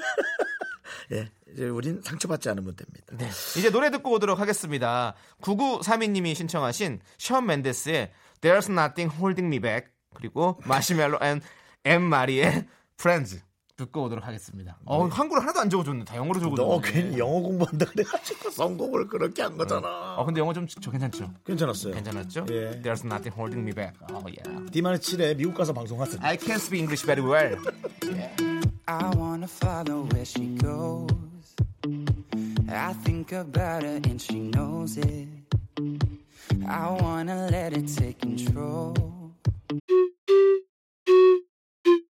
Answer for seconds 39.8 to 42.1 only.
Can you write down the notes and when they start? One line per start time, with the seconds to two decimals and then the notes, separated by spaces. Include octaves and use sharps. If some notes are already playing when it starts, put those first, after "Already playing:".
39.89 F#4
40.28 G4
41.07 F#4
41.85 F4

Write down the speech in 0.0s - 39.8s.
예. 이제 우린 상처받지 않으면 됩니다. 네. 이제 노래 듣고 오도록 하겠습니다. 9932님이 신청하신 션 멘데스의 There's Nothing Holding Me Back 그리고 마시멜로 and 앤 마리의 Friends 듣고 오도록 하겠습니다. 어, 한글을 하나도 안 적어줬네. 다 영어로 적어줬네. 너 괜히 영어 공부한다 그래가지고 선곡을 그렇게 한 거잖아. 어, 근데 영어 좀 저 괜찮죠? 괜찮았어요. 괜찮았죠? 예. There's Nothing Holding Me Back. 어, yeah. D-7에 미국 가서 방송하세요. I can speak English very well. I wanna follow where she goes. I think about her and she knows it. I wanna let it take control.